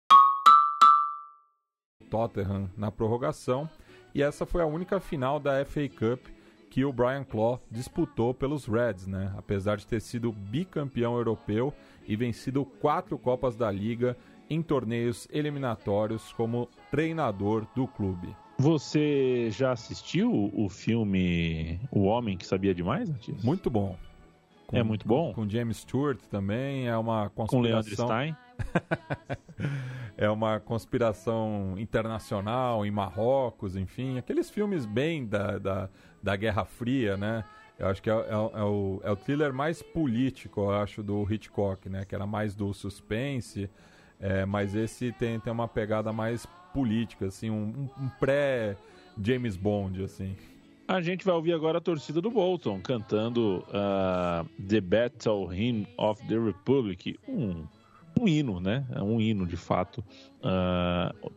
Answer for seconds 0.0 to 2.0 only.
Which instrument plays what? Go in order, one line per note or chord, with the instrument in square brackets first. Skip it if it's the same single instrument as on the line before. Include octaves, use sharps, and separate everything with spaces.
[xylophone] C#6 D#6
D6 E6
D6 E6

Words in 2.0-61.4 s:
Tottenham na prorrogação, e essa foi a única final da FA Cup que o Brian Clough disputou pelos Reds, né? apesar de ter sido bicampeão europeu e vencido quatro Copas da Liga em torneios eliminatórios como treinador do clube. Você já assistiu o filme O Homem que Sabia Demais, Matias? Muito bom. é muito bom? Com James Stewart também, é uma Com conspiração... Leandro Stein? é uma conspiração internacional em Marrocos, enfim, aqueles filmes bem da, da, da Guerra Fria, né? Eu acho que é, é, é, o, é o thriller mais político, eu acho, do Hitchcock, né? Que era mais do suspense, é, mas esse tem, tem uma pegada mais política, assim, um, um pré-James Bond, assim. A gente vai ouvir agora a torcida do Bolton cantando uh, The Battle Hymn of the Republic, um, um hino, né? É um hino de fato. Uh,